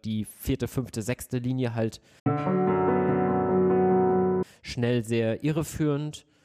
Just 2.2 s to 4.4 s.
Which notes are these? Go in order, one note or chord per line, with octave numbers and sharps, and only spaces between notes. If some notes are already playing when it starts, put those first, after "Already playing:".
D3
F#3
F#2
B3
D3
F#2
F#3
B3
F#2
F#2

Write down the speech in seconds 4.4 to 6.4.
schnell sehr irreführend